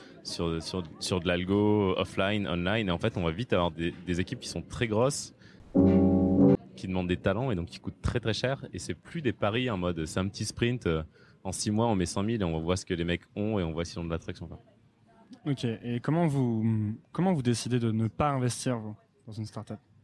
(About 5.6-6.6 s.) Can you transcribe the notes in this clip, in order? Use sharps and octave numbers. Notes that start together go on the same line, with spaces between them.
F#2 E3 G3 C#4 G4
C#3 G3 C#4 G4 B4